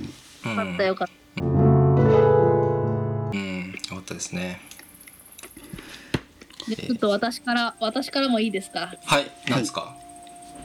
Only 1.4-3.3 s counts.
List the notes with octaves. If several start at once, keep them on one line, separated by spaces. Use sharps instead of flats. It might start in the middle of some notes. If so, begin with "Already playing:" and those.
Already playing: F2 C#3 F#3 A3
C#3 F#3 A3
A2 B4
A4
G#4 B4
F3 G#3
A2